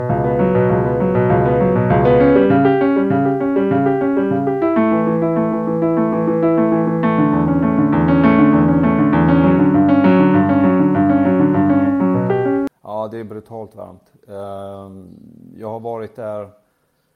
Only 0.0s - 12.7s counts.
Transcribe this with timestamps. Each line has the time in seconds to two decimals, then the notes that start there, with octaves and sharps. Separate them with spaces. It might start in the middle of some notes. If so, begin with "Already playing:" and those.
Already playing: B2
0.09 C#2
0.24 B3
0.39 F#3
0.55 B2
0.70 C#2
0.84 B3
1.00 F#3
1.15 B2
1.30 C#2
1.45 B3
1.60 F#3
1.76 B2
1.90 C#2
2.05 B3
2.20 C#4
2.35 G3
2.50 C#3
2.65 G4
2.81 C#4
2.96 G3
3.10 C#3
3.25 G4
3.40 C#4
3.56 G3
3.71 C#3
3.86 G4
4.01 C#4
4.17 G3
4.31 C#3
4.47 G4
4.62 E4
4.76 A3
4.91 E3
5.07 E3
5.22 E4
5.36 A3
5.52 E3
5.67 E3
5.82 E4
5.97 A3
6.12 E3
6.27 E3
6.42 E4
6.57 A3
6.72 E3
6.87 E3
7.03 A3
7.18 D3
7.32 E2
7.48 C#4
7.62 A3
7.78 D3
7.93 E2
8.08 C#4
8.23 A3
8.38 D3
8.53 E2
8.68 C#4
8.83 A3
8.98 D3
9.13 E2
9.28 C#4
9.44 F#3
9.59 D3
9.74 G2
9.88 C#4
10.04 F#3
10.19 D3
10.34 G2
10.49 C#4
10.64 F#3
10.79 D3
10.94 G2
11.09 C#4
11.25 F#3
11.39 D3
11.54 G2
11.69 C#4
11.85 C#4
12.00 F#3
12.14 B2
12.30 G4
12.45 C#4